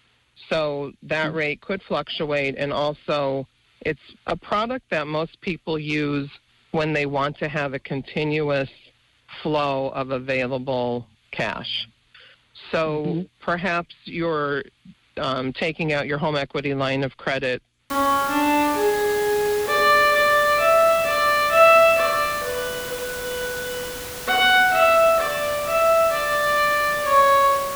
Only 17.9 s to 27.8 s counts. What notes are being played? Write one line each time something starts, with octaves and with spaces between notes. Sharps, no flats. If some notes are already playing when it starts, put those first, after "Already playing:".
Already playing: C#4
D4
G#4
D5
D5
E5
D5
E5
D5
B4
B4
F#5
E5
D5
E5
D5
C#5